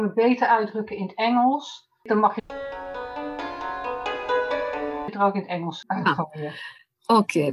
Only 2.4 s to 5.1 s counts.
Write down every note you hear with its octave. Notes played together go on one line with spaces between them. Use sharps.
C#4
F#3
B3
D4
C#3 F4
F#3
B3
B2 G#4
G#3 B4
C#4 D5
D3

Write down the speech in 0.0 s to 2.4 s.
me beter uitdrukken in het Engels, dan mag je